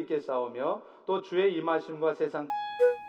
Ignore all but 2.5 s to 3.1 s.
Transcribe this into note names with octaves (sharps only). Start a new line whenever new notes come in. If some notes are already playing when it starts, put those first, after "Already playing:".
Already playing: G#5
B4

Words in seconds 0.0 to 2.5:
있겠사오며 또 주의 임하심과 세상